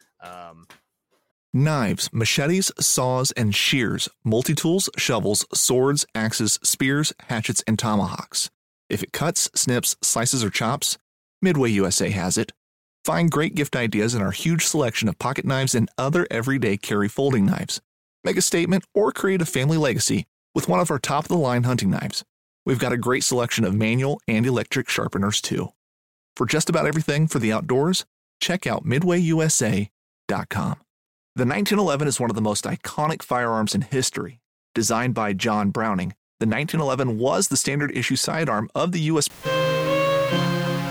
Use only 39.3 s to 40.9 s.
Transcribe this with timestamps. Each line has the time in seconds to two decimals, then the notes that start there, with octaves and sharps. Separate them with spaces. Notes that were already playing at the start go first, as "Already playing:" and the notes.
39.45 C3 D#3 C5
39.88 C#5
40.31 C#3 F3 C5